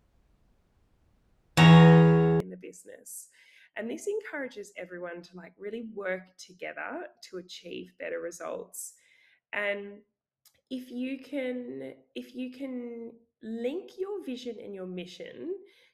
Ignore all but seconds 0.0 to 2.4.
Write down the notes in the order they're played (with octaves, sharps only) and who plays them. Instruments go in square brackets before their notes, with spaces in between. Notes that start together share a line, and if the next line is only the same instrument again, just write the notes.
[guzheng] E2 C#5 A#5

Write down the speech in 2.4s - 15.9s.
in the business. And this encourages everyone to like really work together to achieve better results. And if you can if you can link your vision and your mission